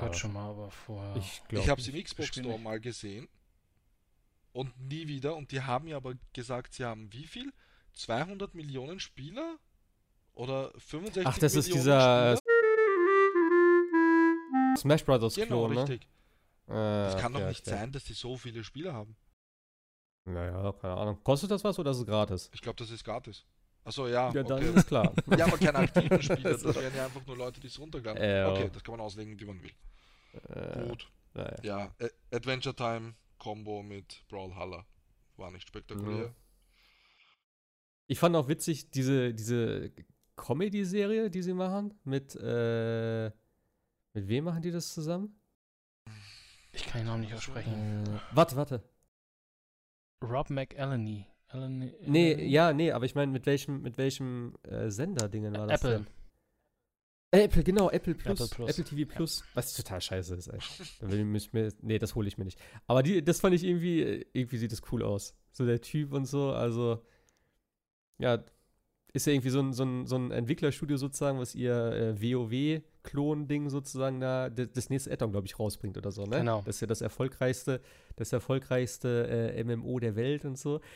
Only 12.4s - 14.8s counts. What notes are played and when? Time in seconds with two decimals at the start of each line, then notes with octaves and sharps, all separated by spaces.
12.48 A#4
12.62 A4
12.77 A4
12.88 G4
12.97 F4
13.07 G4
13.35 F4
13.42 E4
13.50 F4
13.93 E4
14.51 C4